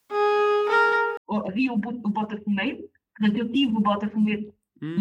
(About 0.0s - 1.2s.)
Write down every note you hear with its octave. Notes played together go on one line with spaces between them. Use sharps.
G#4
A#4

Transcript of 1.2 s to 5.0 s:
havia o, o Botafumeiro, portanto eu tive o Botafumeiro hum.